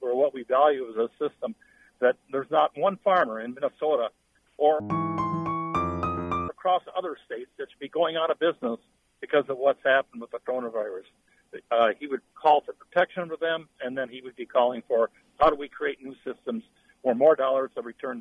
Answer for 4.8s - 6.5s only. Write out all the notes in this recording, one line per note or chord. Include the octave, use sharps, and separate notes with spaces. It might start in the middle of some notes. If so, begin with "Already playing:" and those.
Already playing: G#2
E3 C#6
C6
E3
C#6
F2 D6
D#6
F2
D6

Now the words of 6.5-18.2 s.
across other states that should be going out of business because of what's happened with the coronavirus. Uh, he would call for protection for them, and then he would be calling for how do we create new systems where more dollars are returned